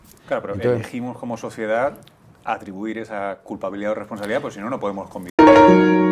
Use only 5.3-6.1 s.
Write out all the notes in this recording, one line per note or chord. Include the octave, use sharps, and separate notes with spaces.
D#4 A#4
C#5
A#4
F#3